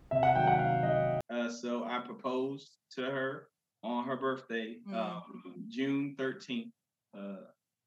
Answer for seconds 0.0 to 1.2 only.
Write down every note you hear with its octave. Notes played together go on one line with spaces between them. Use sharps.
C3 E5
F#5
D#3 F#3 G5
F#5
C3 F5
D#3 F#3 D#5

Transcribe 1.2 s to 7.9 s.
Uh, so I proposed to her on her birthday, mm. um, June 13th. Uh,